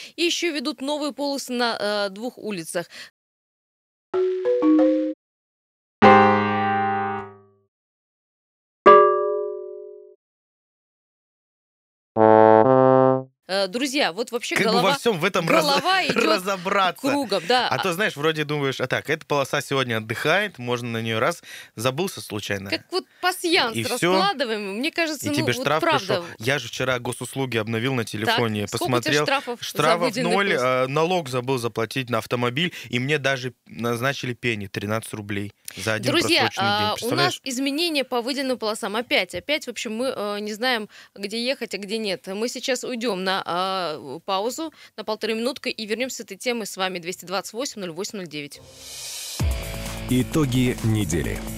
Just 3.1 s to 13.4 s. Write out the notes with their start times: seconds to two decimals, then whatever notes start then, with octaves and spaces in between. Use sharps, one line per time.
4.14 F#4
4.45 B4
4.62 D#4
4.79 C5
6.02 G#2 G4 C5
8.86 F#4 G#4 D5 B5
12.17 A2
12.64 C3